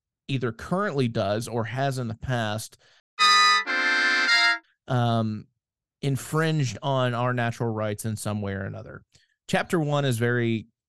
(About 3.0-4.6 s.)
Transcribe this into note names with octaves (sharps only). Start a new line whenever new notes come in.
G3 A4 B5 D#6
B3 C4 D4 F4 A4 C5
E4 F5 A#5